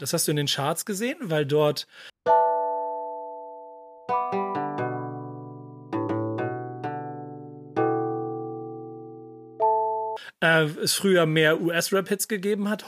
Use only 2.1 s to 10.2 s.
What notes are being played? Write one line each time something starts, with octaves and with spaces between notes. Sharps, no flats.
D4 B4 E5 A5
B3 B4 E5 B5 D6
G3
D3
B2
A2 D4 G4 B4
A2
B2
D3
B2 E4 A4 G5 D6
A4 E5 A5